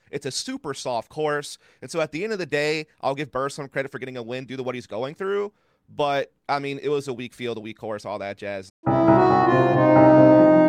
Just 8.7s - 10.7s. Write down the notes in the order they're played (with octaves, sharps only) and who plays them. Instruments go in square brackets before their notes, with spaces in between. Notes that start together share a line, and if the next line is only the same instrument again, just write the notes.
[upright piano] C2 [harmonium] E4
[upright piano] C2
[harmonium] F#4
[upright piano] C2
[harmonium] F4
[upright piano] C3
[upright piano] C3 [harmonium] D#4
[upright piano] C2
C3
F3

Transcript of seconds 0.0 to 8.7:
It's a super soft course. And so at the end of the day, I'll give Buhr some credit for getting a win due to what he's going through. But I mean, it was a weak field, a weak course, all that jazz.